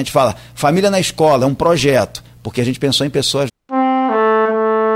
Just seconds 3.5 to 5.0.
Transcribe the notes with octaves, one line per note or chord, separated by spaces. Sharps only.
C4
A3
A3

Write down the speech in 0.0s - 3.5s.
a gente fala família na escola, é um projeto, porque a gente pensou em pessoas